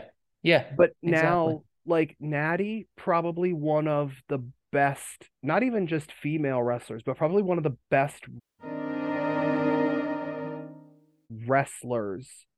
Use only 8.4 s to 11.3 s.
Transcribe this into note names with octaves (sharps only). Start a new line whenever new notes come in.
D#3 C4 D4 A#4 D5 D#5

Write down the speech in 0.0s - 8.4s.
Yeah, yeah. But Exactly. now, like Natty, probably one of the best, not even just female wrestlers, but probably one of the best